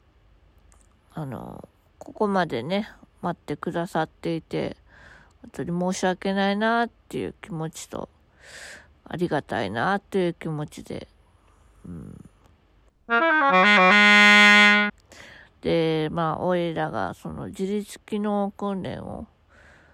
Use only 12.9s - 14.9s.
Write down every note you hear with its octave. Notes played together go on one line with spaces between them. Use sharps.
A#3
E4
D#4
C#4
F#3
G#3
F#3
G#3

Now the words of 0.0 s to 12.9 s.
あの、ここまでね、待ってくださっていて、本当に申し訳ないなっていう気持ちと、ありがたいなっていう気持ちで、うん